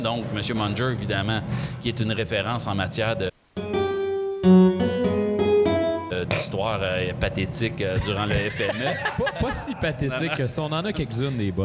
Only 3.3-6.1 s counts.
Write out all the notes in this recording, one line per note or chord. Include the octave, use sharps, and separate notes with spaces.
G#3
G4
F#3
B3
G#3
G#4
E4